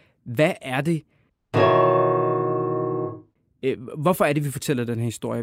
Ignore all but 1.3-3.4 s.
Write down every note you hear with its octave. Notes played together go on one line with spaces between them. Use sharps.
B2 D#3 E3 F4 C#5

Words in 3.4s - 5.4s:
øh, hvorfor er det, vi fortæller den her historie?